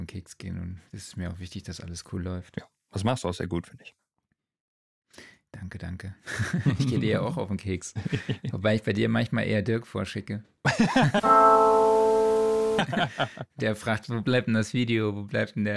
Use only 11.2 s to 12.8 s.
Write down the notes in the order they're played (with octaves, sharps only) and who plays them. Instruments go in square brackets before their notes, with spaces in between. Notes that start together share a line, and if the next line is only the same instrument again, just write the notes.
[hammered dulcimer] A3 C4 C#4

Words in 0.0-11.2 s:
den Keks gehen und es ist mir auch wichtig, dass alles cool läuft. Ja, das machst du auch sehr gut, finde ich. Danke, danke. Ich gehe dir ja auch auf den Keks. Wobei ich bei dir manchmal eher Dirk vorschicke.